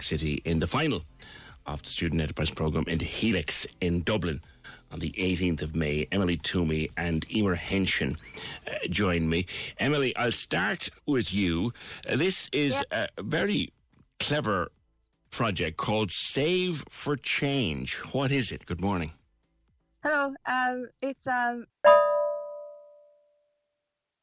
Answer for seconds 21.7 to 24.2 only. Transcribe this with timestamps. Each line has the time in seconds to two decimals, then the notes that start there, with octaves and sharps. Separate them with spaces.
21.84 D5 E5 B5 D#6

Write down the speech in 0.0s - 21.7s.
City in the final of the Student Enterprise Programme in the Helix in Dublin on the 18th of May. Emily Toomey and Emer Henshin uh, join me. Emily, I'll start with you. Uh, this is a very clever project called Save for Change. What is it? Good morning. Hello. Um, it's um,